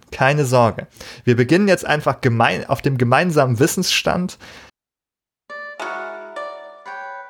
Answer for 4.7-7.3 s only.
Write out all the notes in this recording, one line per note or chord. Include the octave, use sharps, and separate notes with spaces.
D5
G#3 E4 F#4 A#4 F#5
D5
B4 C#5 G5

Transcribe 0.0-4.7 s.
Keine Sorge. Wir beginnen jetzt einfach gemein auf dem gemeinsamen Wissensstand